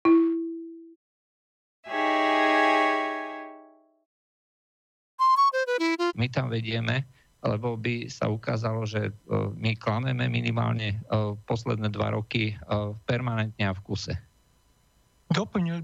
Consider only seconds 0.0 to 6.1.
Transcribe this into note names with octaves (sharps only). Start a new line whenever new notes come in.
E4
D#4 G4 G#4 C#5 E5 G#5
C6
C#6
C5
B4
E4
F4